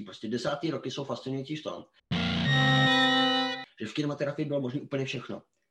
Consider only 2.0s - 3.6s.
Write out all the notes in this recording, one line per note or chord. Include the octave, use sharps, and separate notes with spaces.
F2 A#3
C#2 C4 A#6
B4